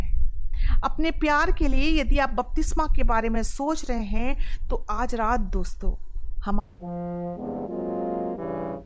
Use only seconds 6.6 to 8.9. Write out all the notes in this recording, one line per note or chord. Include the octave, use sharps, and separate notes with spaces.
F3
E2 G2 C3 G#3 B3
F#3 G#3 A#3 C4 F4
G2 C#3 E3 G3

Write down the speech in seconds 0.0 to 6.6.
हैं अपने प्यार के लिए यदि आप बपतिस्मा के बारे में सोच रहे हैं तो आज रात दोस्तों, हम